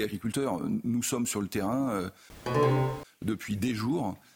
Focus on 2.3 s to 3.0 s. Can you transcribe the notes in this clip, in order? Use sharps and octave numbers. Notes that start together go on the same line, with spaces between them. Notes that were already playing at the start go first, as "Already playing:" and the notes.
B2
D3
C3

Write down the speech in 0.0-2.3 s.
agriculteurs. Nous sommes sur le terrain euh,